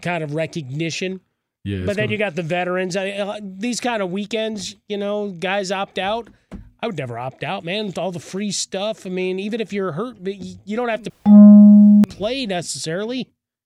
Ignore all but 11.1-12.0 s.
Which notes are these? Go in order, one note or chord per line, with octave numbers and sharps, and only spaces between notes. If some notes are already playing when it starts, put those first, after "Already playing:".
G#3